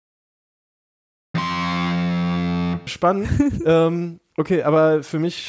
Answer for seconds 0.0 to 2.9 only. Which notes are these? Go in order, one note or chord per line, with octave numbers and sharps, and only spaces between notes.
F2 C6